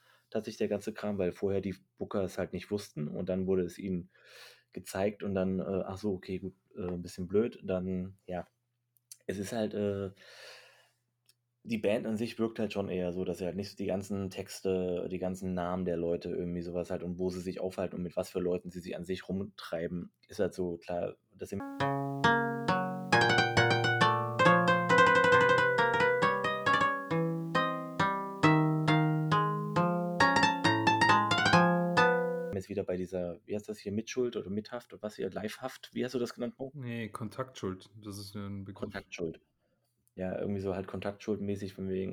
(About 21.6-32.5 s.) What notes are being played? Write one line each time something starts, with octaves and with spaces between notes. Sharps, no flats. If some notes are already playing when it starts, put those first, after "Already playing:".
Already playing: C#4
C#3
A#3
F#3
A#2 G#5
G5
F#5
G5
A#2 F#5
G5
F#5
A3 D5
C5
F3 C#5
C5
C4 B4
C5
B4
C5
B4
C3 C5
B4
C5
B4
A#3 A#4
A#4
B4
G3 C#5
D#5
C#4 C#5
D5
C#5
E3
C4 D#5
G3
D#3 E5
D#3 F5
G#3
F3
C#4 A#5
A#5
A5
A2 A#5
A5
A#5
G#3 A5
F5
F#5
G5
F3 G#5
B3 A5